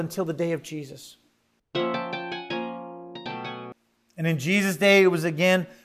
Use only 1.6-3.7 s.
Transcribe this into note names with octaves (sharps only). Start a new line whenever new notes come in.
F3 A#3 C#4 E5 F#5
G5 A5
G5 A5
F#5 G#5
F3 A#3 C#4 G#5 A#5
A#5
B2 F#3 A3 G5 A5
F#5 G#5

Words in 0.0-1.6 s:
until the day of Jesus.